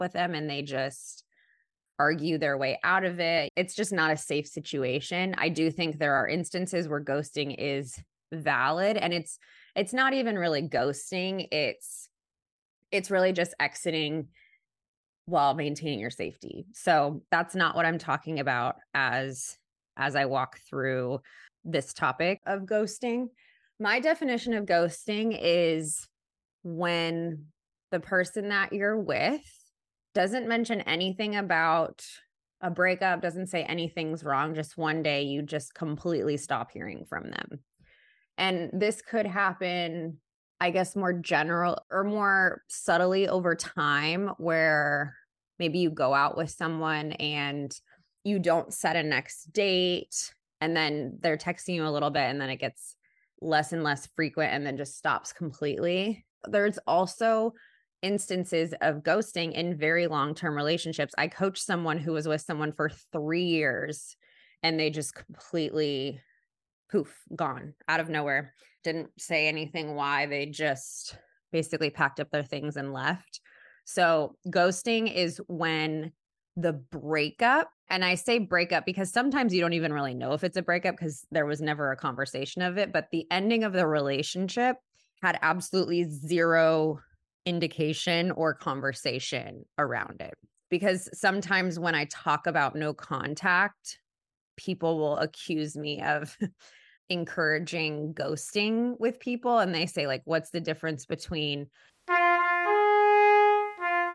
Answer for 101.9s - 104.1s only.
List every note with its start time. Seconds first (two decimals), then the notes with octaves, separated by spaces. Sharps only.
102.09 F4
102.38 F4
102.66 G#4
103.80 F4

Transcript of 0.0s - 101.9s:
with them and they just argue their way out of it. It's just not a safe situation. I do think there are instances where ghosting is valid and it's it's not even really ghosting. It's it's really just exiting while maintaining your safety. So that's not what I'm talking about as as I walk through this topic of ghosting. My definition of ghosting is when the person that you're with doesn't mention anything about a breakup, doesn't say anything's wrong. Just one day you just completely stop hearing from them. And this could happen, I guess, more general or more subtly over time, where maybe you go out with someone and you don't set a next date and then they're texting you a little bit and then it gets less and less frequent and then just stops completely. There's also instances of ghosting in very long term relationships. I coached someone who was with someone for three years and they just completely poof, gone out of nowhere. Didn't say anything why. They just basically packed up their things and left. So, ghosting is when the breakup, and I say breakup because sometimes you don't even really know if it's a breakup because there was never a conversation of it, but the ending of the relationship had absolutely zero indication or conversation around it. Because sometimes when I talk about no contact, people will accuse me of encouraging ghosting with people. And they say, like, what's the difference between